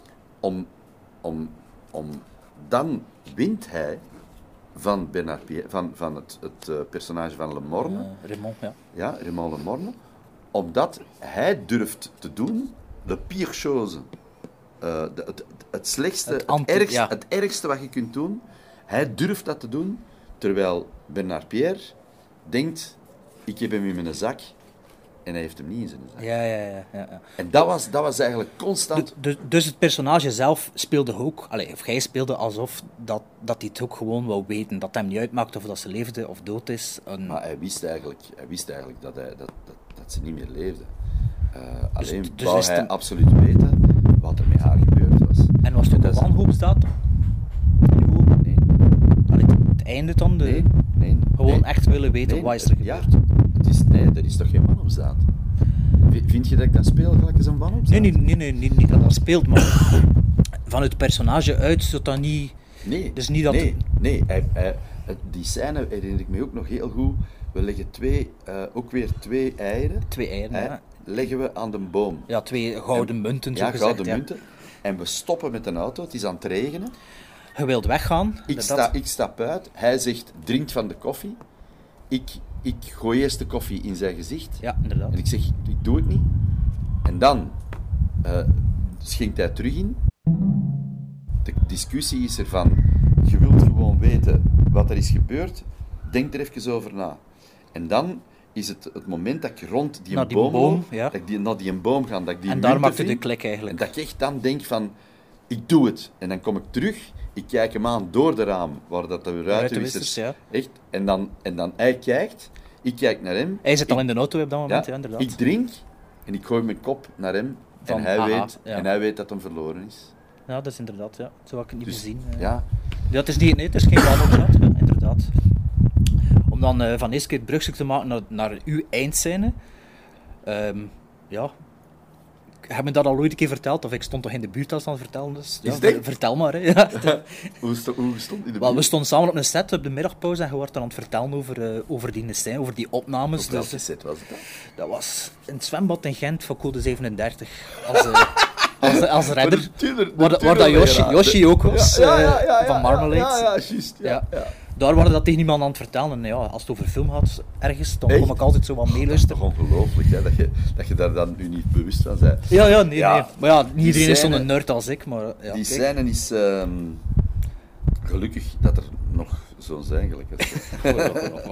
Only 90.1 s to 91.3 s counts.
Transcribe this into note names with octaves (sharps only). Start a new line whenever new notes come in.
E3
F#3
G3
C#3